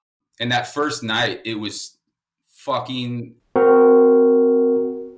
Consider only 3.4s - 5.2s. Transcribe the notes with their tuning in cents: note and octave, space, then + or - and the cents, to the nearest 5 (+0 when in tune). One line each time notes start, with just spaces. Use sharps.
C4 -15 F#4 +0 A#4 -5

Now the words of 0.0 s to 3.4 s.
And that first night, it was fucking.